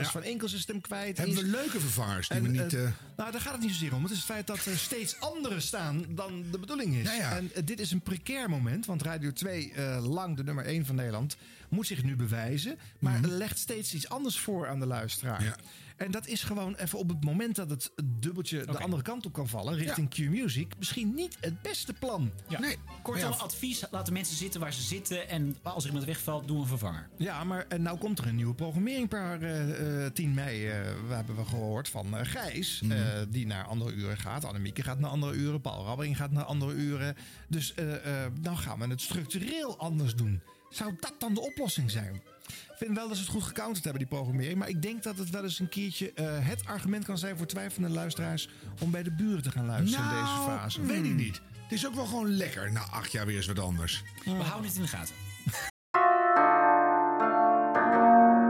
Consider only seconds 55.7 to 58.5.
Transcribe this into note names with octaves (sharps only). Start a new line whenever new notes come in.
F4 F#4 D#5 E5
D3 D4 D#4
A3 F5
F#2 A#2 D4 D#4
F#3 A#3 D#4